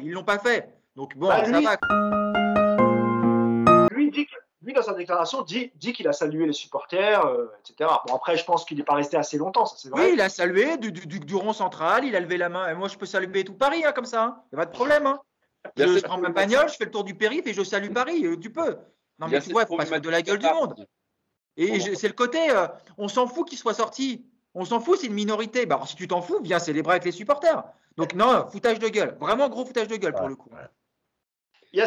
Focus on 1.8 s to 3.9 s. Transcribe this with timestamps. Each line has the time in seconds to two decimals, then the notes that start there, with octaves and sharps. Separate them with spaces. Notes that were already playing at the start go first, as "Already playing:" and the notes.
1.83 F6
1.90 G#3 D#5 D#6
2.12 D#5 D#6
2.35 G#3 F5 F6
2.56 D#5 D#6
2.78 A#2 C5 C6
3.23 A#2
3.67 F3 D#5 D#6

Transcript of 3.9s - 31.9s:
Lui, dit que, lui, dans sa déclaration, dit, dit qu'il a salué les supporters, euh, etc. Bon, après, je pense qu'il n'est pas resté assez longtemps, ça c'est vrai. Oui, il a salué du, du, du, du, rond central, il a levé la main. Et moi, je peux saluer tout Paris, hein, comme ça. Il hein. n'y a pas de problème. Hein. Je, je prends ma bagnole, je fais le tour du périph' et je salue Paris. Euh, tu peux. Non, mais tu vois, il faut pas se mettre de la gueule du monde. Et c'est le côté, euh, on s'en fout qu'il soit sorti. On s'en fout, c'est une minorité. Bah, alors, si tu t'en fous, viens célébrer avec les supporters. Donc, non, foutage de gueule. Vraiment gros foutage de gueule pour le coup. Ouais.